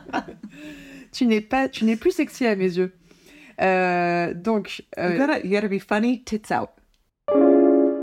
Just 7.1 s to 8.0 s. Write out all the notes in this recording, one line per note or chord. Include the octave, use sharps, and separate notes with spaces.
C#4 E4 F4 G#4 D5